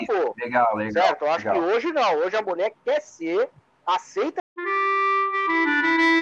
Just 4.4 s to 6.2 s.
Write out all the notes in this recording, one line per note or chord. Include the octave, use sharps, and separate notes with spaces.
F4
G4
G4
E4
D4
E4
E4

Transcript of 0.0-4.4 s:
e acabou. Legal, legal. Certo? Eu acho legal. que hoje não. Hoje a mulher quer ser, aceita